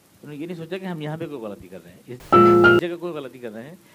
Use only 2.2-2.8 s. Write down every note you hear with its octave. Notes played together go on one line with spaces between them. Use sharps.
A#2 F3 G#3 E6
F6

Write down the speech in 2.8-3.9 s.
جگہ کوئی غلطی کر رہے ہیں،